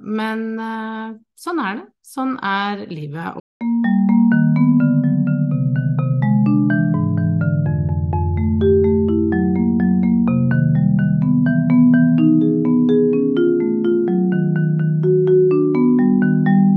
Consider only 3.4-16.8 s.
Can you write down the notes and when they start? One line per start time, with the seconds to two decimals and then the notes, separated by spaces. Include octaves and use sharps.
3.61 A#3
3.84 G3
4.09 A#3
4.32 D#3
4.56 B3
4.80 D3
5.04 F#3
5.27 D3
5.51 C3
5.75 D#3
5.99 C3
6.22 G#3
6.46 D4
6.70 E3
6.94 G#2
7.18 E3
7.41 D3
7.66 F2
7.89 F2
8.13 F2
8.37 A3
8.61 G4
8.84 A3
9.09 E4
9.32 F#3
9.56 A#3
9.80 F#3
10.03 A#3
10.28 C3
10.51 D#3
10.75 G3
10.99 D#3
11.22 B3
11.46 E3
11.70 B3
11.94 E3
12.18 D#4
12.41 G#4
12.65 B3
12.89 G#4
13.13 C#4
13.37 F4
13.60 A3
13.84 F4
14.08 F#3
14.32 D#3
14.56 D#3
14.79 D#3
15.03 F#4
15.27 F#4
15.51 D4
15.75 B3
15.99 G3
16.22 D#3
16.46 G3